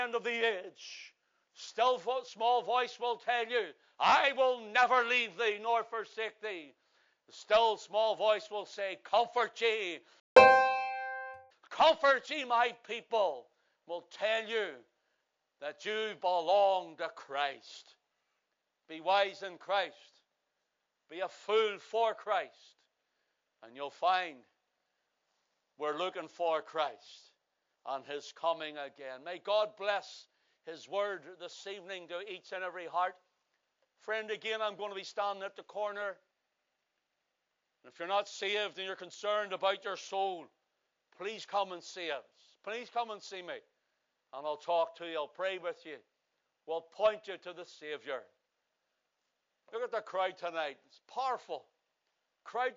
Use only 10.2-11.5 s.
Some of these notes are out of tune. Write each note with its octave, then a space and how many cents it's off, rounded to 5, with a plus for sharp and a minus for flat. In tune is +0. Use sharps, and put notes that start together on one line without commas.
C5 +0 G5 +0